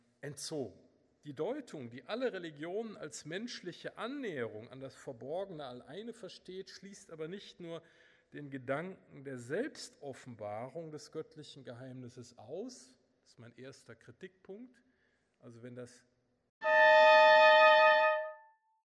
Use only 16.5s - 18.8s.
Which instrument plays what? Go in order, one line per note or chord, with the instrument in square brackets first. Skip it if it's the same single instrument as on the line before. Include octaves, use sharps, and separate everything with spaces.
[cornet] D#5 [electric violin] A5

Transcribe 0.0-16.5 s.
entzogen. Die Deutung, die alle Religionen als menschliche Annäherung an das Verborgene alleine versteht, schließt aber nicht nur den Gedanken der Selbstoffenbarung des göttlichen Geheimnisses aus. Das ist mein erster Kritikpunkt. Also wenn das